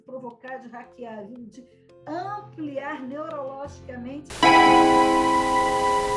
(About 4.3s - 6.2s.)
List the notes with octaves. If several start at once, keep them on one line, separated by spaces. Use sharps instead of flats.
G#3 C4 E4 F#5 G#5 B5